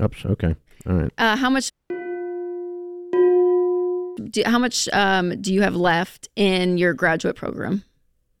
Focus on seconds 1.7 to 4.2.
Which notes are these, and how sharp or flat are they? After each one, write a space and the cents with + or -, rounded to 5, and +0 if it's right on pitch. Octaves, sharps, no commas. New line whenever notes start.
F4 +20
F4 +45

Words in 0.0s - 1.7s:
Oops. Okay. All right. Uh, how much